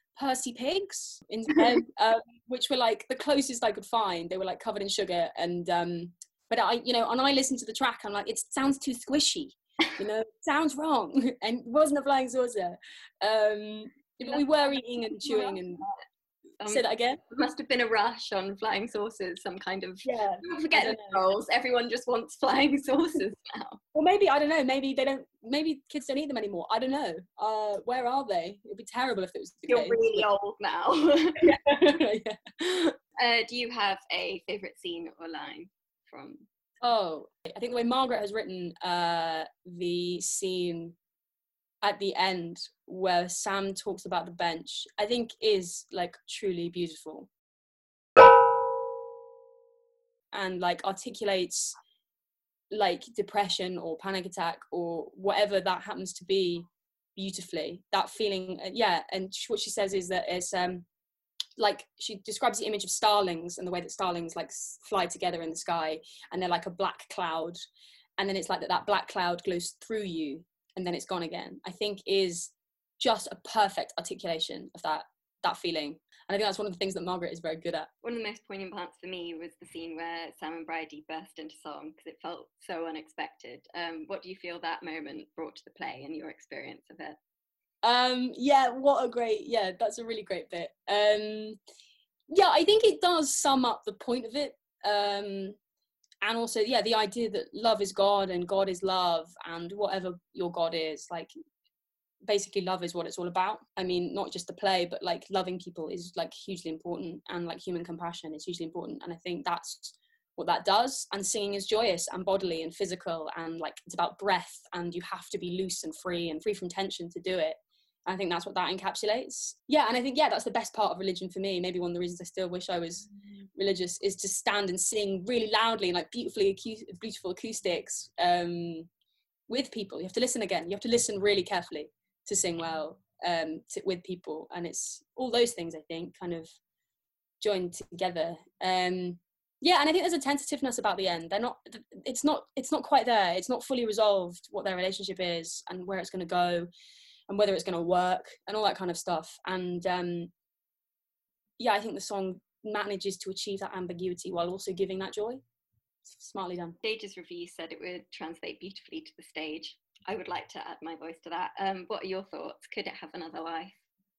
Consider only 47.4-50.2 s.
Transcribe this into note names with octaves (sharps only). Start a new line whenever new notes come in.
A#4 C5 C#5 G#5 A#5 B5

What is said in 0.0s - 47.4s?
Percy pigs, in, um, which were like the closest I could find. They were like covered in sugar, and um, but I, you know, and I listened to the track. I'm like, it sounds too squishy, you know, sounds wrong, and it wasn't a flying saucer. Um, but we were eating and chewing and um, say that again. Must have been a rush on flying saucers, some kind of. Yeah. Forget the rolls. Everyone just wants flying saucers now. Well, maybe I don't know. Maybe they don't. Maybe kids don't eat them anymore. I don't know. Uh, where are they? It'd be terrible if it was. You're case. really old now. yeah. uh, do you have a favorite scene or line from? Oh, I think the way Margaret has written uh, the scene at the end where Sam talks about the bench, I think is like truly beautiful